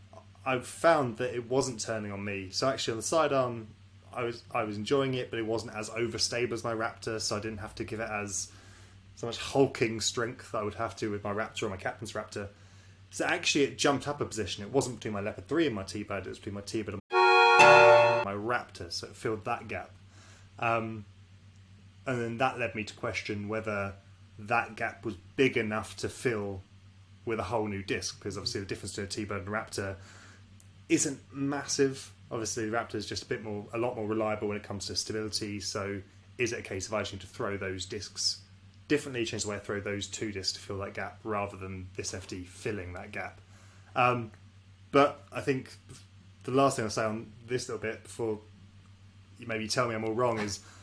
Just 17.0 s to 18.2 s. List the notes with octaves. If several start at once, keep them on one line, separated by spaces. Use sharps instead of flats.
F#4 A#4 G#5
A#2 D5 A5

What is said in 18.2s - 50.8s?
my Raptor, so it filled that gap. Um, and then that led me to question whether that gap was big enough to fill with a whole new disc, because obviously the difference between a T-Bird and a Raptor isn't massive. Obviously, the Raptor is just a bit more, a lot more reliable when it comes to stability. So, is it a case of I just need to throw those discs differently, change the way I throw those two discs to fill that gap, rather than this FD filling that gap? Um, but I think the last thing I'll say on this little bit before you maybe tell me I'm all wrong is